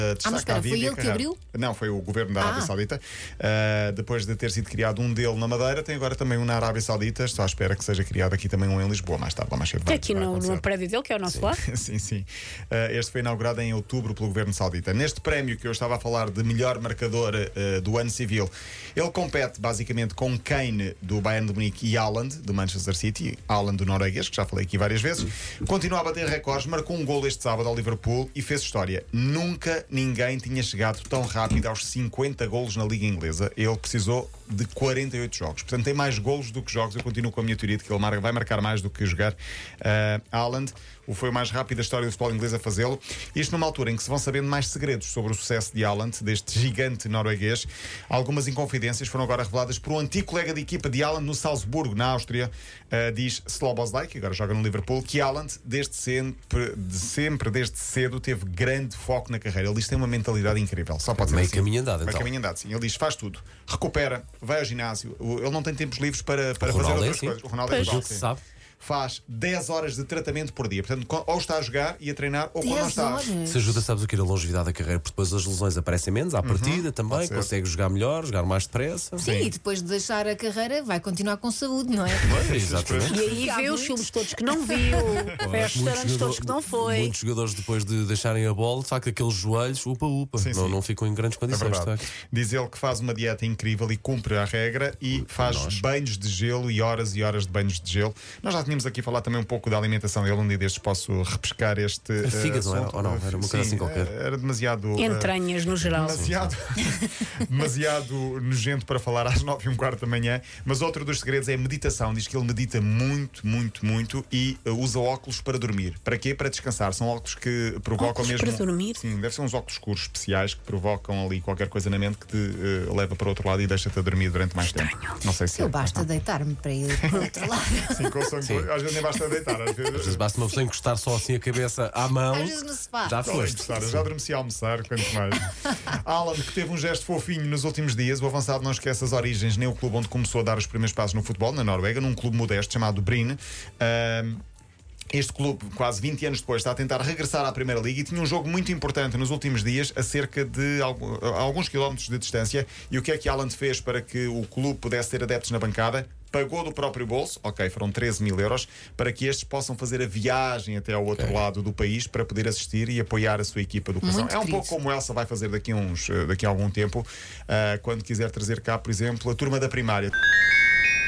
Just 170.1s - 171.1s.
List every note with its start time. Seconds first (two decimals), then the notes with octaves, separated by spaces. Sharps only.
170.13 G6
170.23 G#6
170.33 A#6
170.41 C7
170.51 C#7
170.84 D#7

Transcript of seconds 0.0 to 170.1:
Ah, mas espera, a vida foi ele que abriu? Não, foi o governo da Arábia Ah. Saudita. Uh, depois de ter sido criado um dele na Madeira, tem agora também um na Arábia Saudita. Estou à espera que seja criado aqui também um em Lisboa, mais tarde ou mais cedo. vai- Aqui no, no prédio dele, que é o nosso lado. Sim, sim. Uh, este foi inaugurado em outubro pelo governo saudita. Neste prémio que eu estava a falar de melhor marcador uh, do ano civil, ele compete basicamente com Kane do Bayern de Munique e Haaland do Manchester City, Haaland do norueguês, que já falei aqui várias vezes. Continua a bater recordes, marcou um gol este sábado ao Liverpool e fez história. Nunca ninguém tinha chegado tão rápido aos 50 golos na Liga Inglesa. Ele precisou de 48 jogos. Portanto, tem mais golos do que jogos. Eu continuo com a minha teoria de que ele vai marcar mais do que jogar. Uh, Haaland o foi mais rápido história do futebol inglês a fazê-lo. Isto numa altura em que se vão sabendo mais segredos sobre o sucesso de Haaland, deste gigante norueguês. Algumas inconfidências foram agora reveladas por um antigo colega de equipa de Haaland no Salzburgo, na Áustria. Uh, diz Slobozlai, que agora joga no Liverpool, que Haaland, desde sempre, de sempre, desde cedo, teve grande foco na carreira. Ele diz que tem uma mentalidade incrível. Só pode ser Meio assim. caminho andado, Meio então. caminho andado, sim. Ele diz: faz tudo, recupera, vai ao ginásio. Ele não tem tempos livres para, para fazer Ronaldo é outras assim. coisas. O Ronaldo é Pois. igual, que se sim sabe. Faz 10 horas de tratamento por dia. Portanto, ou está a jogar e a treinar, ou quando não 10 está. horas. Se ajuda, sabes o que? A longevidade da carreira, porque depois as lesões aparecem menos, à partida também, Uhum. ser. consegue jogar melhor, jogar mais depressa. Sim, e depois de deixar a carreira, vai continuar com saúde, não é? Pois, exatamente. E aí vê os filmes todos que não viu, vê os restaurantes todos que não foi. Muitos jogadores, depois de deixarem a bola, de facto, aqueles joelhos, upa-upa, Sim, não, sim. não ficam em grandes É condições. facto. Diz ele que faz uma dieta incrível e cumpre a regra e faz nós. banhos de gelo e horas e horas de banhos de gelo. Nós já tínhamos aqui falado também um pouco da alimentação dele. Um dia destes posso repescar este. eh, fígado, era? Ou não? Era uma coisa Sim, assim qualquer. Era demasiado. eh, Entranhas no geral. Demasiado, demasiado nojento para falar às 9 e um quarto da manhã. Mas outro dos segredos é a meditação. Diz que ele medita muito, muito, muito e uh, usa óculos para dormir. Para quê? Para descansar. São óculos que provocam Óculos mesmo. para dormir? Sim, deve ser uns óculos escuros especiais que provocam ali qualquer coisa na mente que te uh, leva para outro lado e deixa-te a dormir durante mais tempo. Não sei se. Eu é. basta deitar-me para ir para o outro lado. Sim, com o às vezes nem basta deitar. Às Às vezes vezes. basta uma pessoa encostar só assim a cabeça à mão. Às vezes no sofá. Já Só foste. já adormeci a almoçar, quanto mais. Alan, que teve um gesto fofinho nos últimos dias, o avançado não esquece as origens, nem o clube onde começou a dar os primeiros passos no futebol, na Noruega, num clube modesto chamado Brin. Este clube, quase 20 anos depois, está a tentar regressar à Primeira Liga e tinha um jogo muito importante nos últimos dias, a cerca de alguns quilómetros de distância. E o que é que Alan fez para que o clube pudesse ter adeptos na bancada? Pagou do próprio bolso, ok, foram 13 mil euros, para que estes possam fazer a viagem até ao outro Ok. lado do país para poder assistir e apoiar a sua equipa do coração. Muito É um querido. pouco como Elsa vai fazer daqui a, uns, eh, daqui a algum tempo, ah, quando quiser trazer cá, por exemplo, a turma da primária.